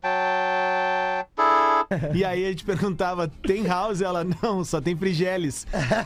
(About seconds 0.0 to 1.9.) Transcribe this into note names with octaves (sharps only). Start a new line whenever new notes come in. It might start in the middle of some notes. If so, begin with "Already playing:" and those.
F#3 G5 A5
D4 E4 G#4 A4